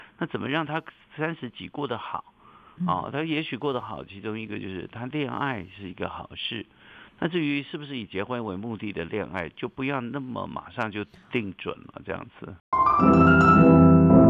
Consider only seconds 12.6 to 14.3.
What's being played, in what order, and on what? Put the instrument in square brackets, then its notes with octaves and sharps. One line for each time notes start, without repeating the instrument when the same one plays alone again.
[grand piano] C6
D6
F2 E3 G3 E6
E6
F6
E6
F2 E3 G3
A2 G3 C4